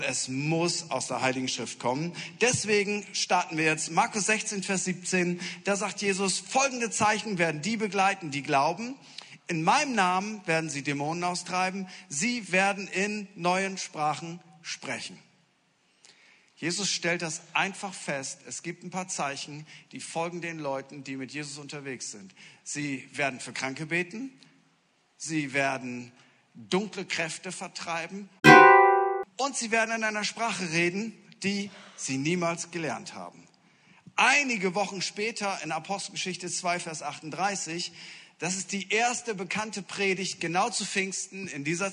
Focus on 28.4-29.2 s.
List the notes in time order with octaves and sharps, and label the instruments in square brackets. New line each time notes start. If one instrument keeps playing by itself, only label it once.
[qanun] F#4 G4 B4 C5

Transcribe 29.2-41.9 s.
und sie werden in einer Sprache reden, die sie niemals gelernt haben. Einige Wochen später in Apostelgeschichte 2, Vers 38, Das ist die erste bekannte Predigt genau zu Pfingsten in dieser